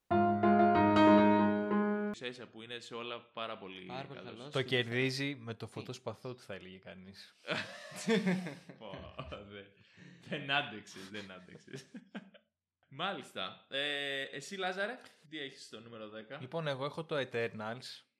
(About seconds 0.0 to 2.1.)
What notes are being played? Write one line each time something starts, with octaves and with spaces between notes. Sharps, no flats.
G#2 F4
G#3 F4
F4
G#2 D#4
D#4
G#3
D#4
G#3
G#3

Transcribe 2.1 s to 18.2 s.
σα ίσα που είναι σε όλα πάρα πολύ Πάρα πολύ καλός. καλός. Το και- κερδίζει με το φωτοσπαθό του, θα έλεγε κανείς. Πω, δεν- δεν άντεξες, δεν άντεξες. Μάλιστα. Ε, εσύ, Λάζαρε, τι έχεις στο νούμερο 10. Λοιπόν, εγώ έχω το Eternals